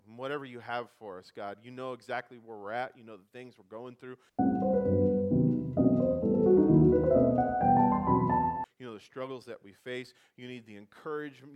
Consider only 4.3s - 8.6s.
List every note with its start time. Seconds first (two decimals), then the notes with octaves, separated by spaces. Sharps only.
4.39 A2 G3 C4 F#5
4.62 C5
4.73 B4
4.85 G2 F#3 B3 B4
5.30 E2 C3 D#3 F#3 C4
5.76 E2 B2 F#3 A3 C4 D#5
6.00 C5
6.22 A2 E3 G3 B3 A4
6.34 A4
6.46 F#4
6.57 D#4
6.69 D#2 D#3 F#3 E4
6.81 F#4
6.92 B4
7.04 C5
7.11 E5
7.14 B2 A3 C4 D#5
7.38 F#5
7.61 E2 B2 G3 B3 G5
7.77 A5
7.92 C6
8.07 E2 B2 F#3 C4 B5
8.30 A5